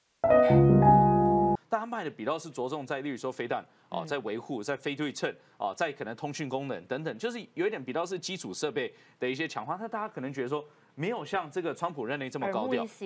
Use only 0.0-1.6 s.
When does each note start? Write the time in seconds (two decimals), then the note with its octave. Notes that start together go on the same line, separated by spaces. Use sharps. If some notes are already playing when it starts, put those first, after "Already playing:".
0.24 E5
0.30 B3 D#5
0.50 C#2
0.69 G3
0.82 G#5
0.89 G3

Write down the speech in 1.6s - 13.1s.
但他卖的比较是着重在，例如说飞弹啊，在维护，在非对称啊，在可能通讯功能等等，就是有一点比较是基础设备的一些强化。那大家可能觉得说。没有像这个川普任内这么高调，